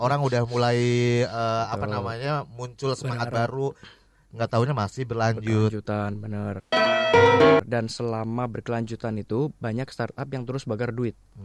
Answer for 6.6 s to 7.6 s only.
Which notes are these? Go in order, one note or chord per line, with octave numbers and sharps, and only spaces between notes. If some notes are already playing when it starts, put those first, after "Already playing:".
A3 B3 E5
A#2
G#2 C3 A#4 B4
C4
D#3 C#4 A#4 E5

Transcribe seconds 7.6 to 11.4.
Dan selama berkelanjutan itu banyak startup yang terus bakar duit, Hmm.